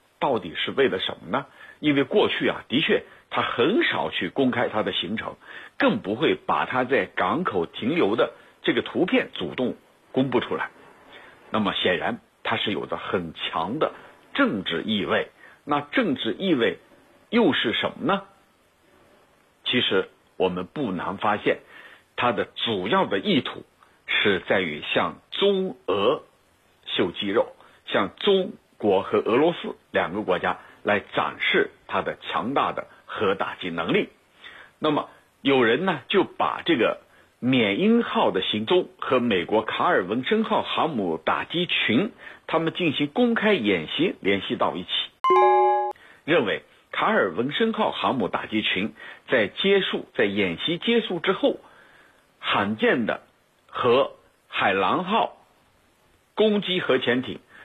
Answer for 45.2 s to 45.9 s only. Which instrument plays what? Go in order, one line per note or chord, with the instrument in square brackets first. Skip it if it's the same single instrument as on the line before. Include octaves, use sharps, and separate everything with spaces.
[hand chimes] C6
F#4
G#5
D5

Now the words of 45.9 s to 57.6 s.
认为卡尔文森号航母打击群在结束在演习结束之后，罕见的和海狼号攻击核潜艇、